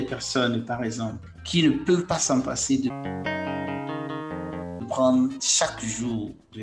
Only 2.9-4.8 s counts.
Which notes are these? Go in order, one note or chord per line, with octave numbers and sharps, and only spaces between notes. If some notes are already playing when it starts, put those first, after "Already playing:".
Already playing: C#3
F#2
F#2 D#4
C#3
C#3
D#3
D#3
F2
F2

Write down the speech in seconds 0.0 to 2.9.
personnes, par exemple, qui ne peuvent pas s'en passer de